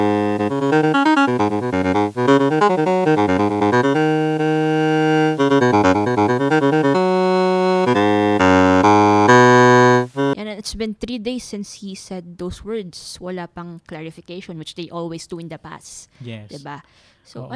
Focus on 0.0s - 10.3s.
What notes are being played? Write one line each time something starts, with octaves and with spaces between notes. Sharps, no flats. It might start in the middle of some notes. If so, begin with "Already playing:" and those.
Already playing: G#2
G#2
C#3
C#3
D#3
D#3
C#4
D#4
C#4
B2
G#2
G#2
B2
F#2
F#2
G#2
B2
C#3
C#3
D#3
G#3
F#3
D#3
F#3
D#3
G#2
F#2
G#2
G#2
G#2
B2
C#3
D#3
D#3
C#3
C#3
B2
G#2
F#2
G#2
B2
G#2
B2
C#3
D#3
C#3
D#3
C#3
F#3
B2
G#2
F#2
G#2
B2
C#3